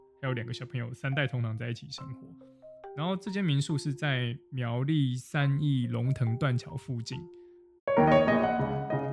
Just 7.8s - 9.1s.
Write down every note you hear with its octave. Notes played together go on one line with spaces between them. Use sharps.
C#5
D#2 D#3 A#4
D#5
C#5
A#1 A#2 D#5
F#5
C#2 C#3
C#3 D#5